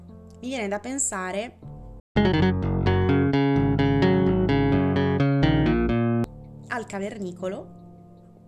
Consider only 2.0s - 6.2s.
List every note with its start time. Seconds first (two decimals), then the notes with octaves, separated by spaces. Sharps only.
2.16 F#1 G#3
2.25 F#3
2.34 D#3
2.39 F#2 F#3
2.62 F#1
2.86 F#2 F#3
3.09 C#3
3.33 C#3
3.56 G#1
3.79 C#3
4.02 G#1 F#3
4.26 G#1
4.49 C#3
4.72 F#2
4.96 C#3
5.20 C#3
5.42 A#1 D#3
5.66 A#2
5.89 A#2